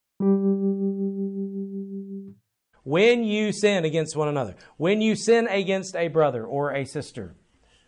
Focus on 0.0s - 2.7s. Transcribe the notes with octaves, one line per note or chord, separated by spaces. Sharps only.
G3 G4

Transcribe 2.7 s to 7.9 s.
When you sin against one another, when you sin against a brother or a sister.